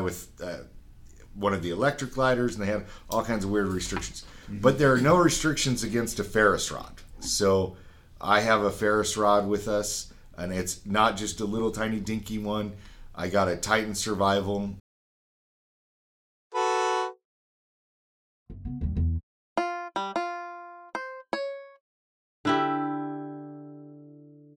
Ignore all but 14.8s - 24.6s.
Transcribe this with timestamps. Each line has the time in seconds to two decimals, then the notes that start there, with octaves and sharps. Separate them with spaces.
16.55 F#4 A4 B4
18.50 F#1
18.65 C#3 B3
18.81 D#2 G3
18.97 E2
19.57 F4
19.96 G3
20.16 F4
20.95 C5
21.33 C#5
22.45 D3 E4 G4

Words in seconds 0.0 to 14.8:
with uh, one of the electric gliders, and they had all kinds of weird restrictions. But there are no restrictions against a ferro rod. So I have a ferro rod with us, and it's not just a little tiny dinky one. I got a Titan Survival